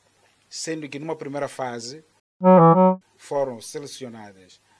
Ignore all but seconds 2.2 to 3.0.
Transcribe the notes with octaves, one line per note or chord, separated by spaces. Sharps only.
F#3
E3
F#3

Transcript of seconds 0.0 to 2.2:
sendo que numa primeira fase